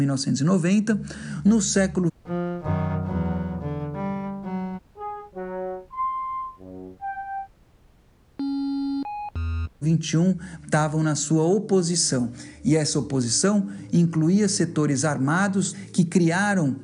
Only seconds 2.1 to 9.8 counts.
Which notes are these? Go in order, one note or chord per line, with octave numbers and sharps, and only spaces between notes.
F3
F#2 D#3
E2 F#3
D3
G3
F#3
G#4
F#3
C6
F#2
G5
C#4
G#5
E2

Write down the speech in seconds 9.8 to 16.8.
XXI, estavam na sua oposição oposição. E essa oposição incluía setores armados que criaram,